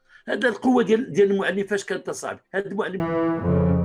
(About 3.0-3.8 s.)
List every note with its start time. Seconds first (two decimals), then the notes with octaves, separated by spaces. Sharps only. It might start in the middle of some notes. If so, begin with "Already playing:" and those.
Already playing: E3
3.42 F2 C#3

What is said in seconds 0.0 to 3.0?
هذا القوة ديال ديال المعلم فاش كانت صعب هذا المعلم